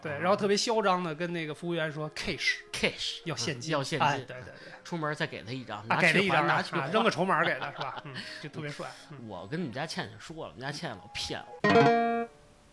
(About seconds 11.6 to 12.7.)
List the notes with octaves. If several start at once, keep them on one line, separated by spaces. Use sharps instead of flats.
G#3
G2
A#3
C#3
A#3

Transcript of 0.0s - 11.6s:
对，然后特别嚣张的跟那个服务员说 cash cash 要现金，要现哎，金，对对对，出门再给他一张，啊，拿给他一张拿去啊，扔个 筹码给他是吧？嗯，就特别帅嗯我跟你们家倩倩说了，我们家倩倩老骗